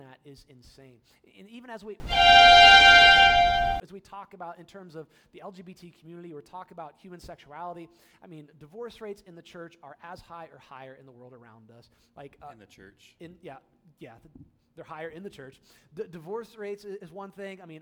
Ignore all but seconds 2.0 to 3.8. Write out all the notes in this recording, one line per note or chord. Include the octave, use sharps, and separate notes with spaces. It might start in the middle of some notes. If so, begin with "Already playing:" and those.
F5 G5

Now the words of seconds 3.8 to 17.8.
as we talk about in terms of the LGBT community or talk about human sexuality, I mean, divorce rates in the church are as high or higher in the world around us. Like uh, in the church. In, yeah, yeah. The, they're higher in the church. D- divorce rates is one thing. I mean,